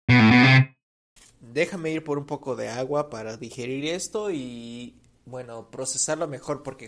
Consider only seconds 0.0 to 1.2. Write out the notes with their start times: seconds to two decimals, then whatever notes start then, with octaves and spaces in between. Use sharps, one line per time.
0.09 B2
0.19 A2
0.31 B2
0.43 C3